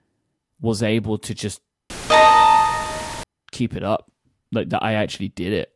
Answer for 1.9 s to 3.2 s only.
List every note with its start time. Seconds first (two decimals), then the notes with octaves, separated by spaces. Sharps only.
2.10 D#5 A5 A#5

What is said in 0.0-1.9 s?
was able to just